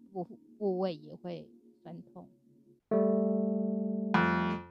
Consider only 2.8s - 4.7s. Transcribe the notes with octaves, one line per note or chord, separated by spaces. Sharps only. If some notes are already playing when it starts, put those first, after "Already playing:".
G3 A3
F2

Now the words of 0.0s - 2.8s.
部部位也会酸痛，